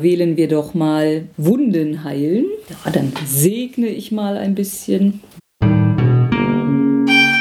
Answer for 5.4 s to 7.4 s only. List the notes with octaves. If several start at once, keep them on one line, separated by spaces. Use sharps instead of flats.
A2 D#3 G3
E1 B2
G1 A#3
C#3
G5